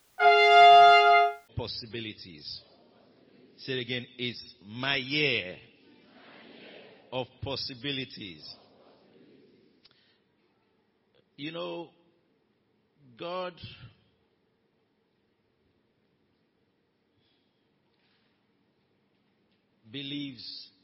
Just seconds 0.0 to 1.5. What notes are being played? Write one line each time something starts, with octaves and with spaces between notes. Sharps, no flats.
G#4 F5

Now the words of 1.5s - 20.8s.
possibilities. Say it again, it's my year of possibilities. You know, God believes